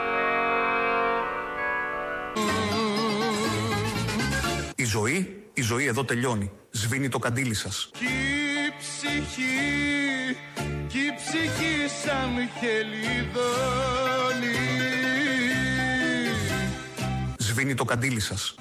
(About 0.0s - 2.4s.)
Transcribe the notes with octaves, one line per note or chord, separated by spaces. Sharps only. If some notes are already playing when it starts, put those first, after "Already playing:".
Already playing: C#3 F#3 A#3
C#5 D#5
A#4 C5
D3 F#3 B3 D4
B4 C#5
E5 F#5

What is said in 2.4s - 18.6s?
Η ζωή, η ζωή εδώ τελειώνει. Σβήνει το καντήλι σας. Κι η ψυχή κι η ψυχή σαν χελιδόνι Σβήνει το καντήλι σας.